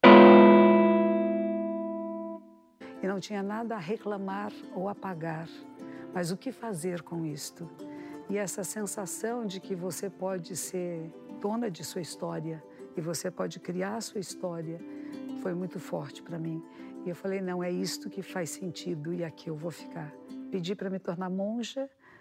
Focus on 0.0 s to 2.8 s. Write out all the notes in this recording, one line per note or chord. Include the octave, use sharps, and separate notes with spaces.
G#3 B3 E4 F4 B4 C#5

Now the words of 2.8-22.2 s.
e não tinha nada a reclamar ou apagar. Mas o que fazer com isto? E essa sensação de que você pode ser dona de sua história e você pode criar a sua história foi muito forte para mim. E eu falei: não, é isto que faz sentido e aqui eu vou ficar. Pedi para me tornar monja